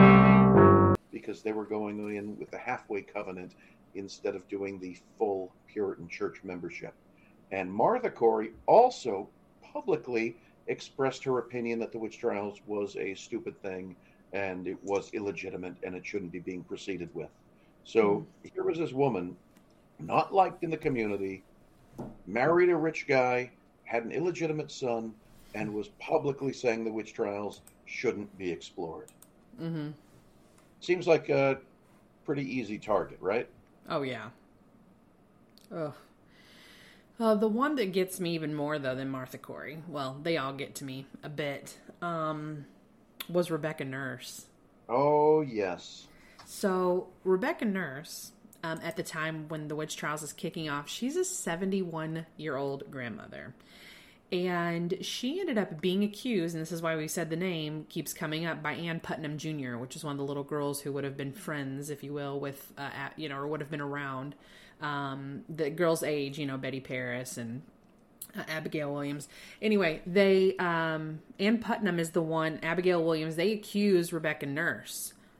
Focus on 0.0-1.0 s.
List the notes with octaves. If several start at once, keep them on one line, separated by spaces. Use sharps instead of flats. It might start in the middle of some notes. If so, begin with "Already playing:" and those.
Already playing: C2 B2 G3 A3 C4 F#4
G1 F#2 F#3